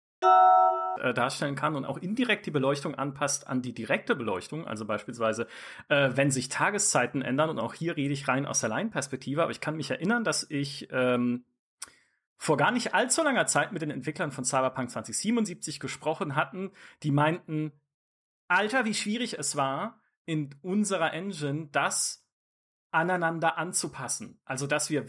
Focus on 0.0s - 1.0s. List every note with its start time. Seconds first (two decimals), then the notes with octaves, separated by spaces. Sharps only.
0.22 F#4 E5 F#5 A#5 E6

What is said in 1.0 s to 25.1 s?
äh, darstellen kann und auch indirekt die Beleuchtung anpasst an die direkte Beleuchtung. Also beispielsweise, äh, wenn sich Tageszeiten ändern, und auch hier rede ich rein aus der Laienperspektive, aber ich kann mich erinnern, dass ich ähm, vor gar nicht allzu langer Zeit mit den Entwicklern von Cyberpunk 2077 gesprochen hatten, die meinten, Alter, wie schwierig es war, in unserer Engine das aneinander anzupassen. Also, dass wir